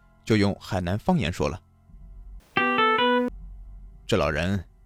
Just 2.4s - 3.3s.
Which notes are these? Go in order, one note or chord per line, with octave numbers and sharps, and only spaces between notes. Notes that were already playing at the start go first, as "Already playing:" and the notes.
B3 G4
A4
B3 B4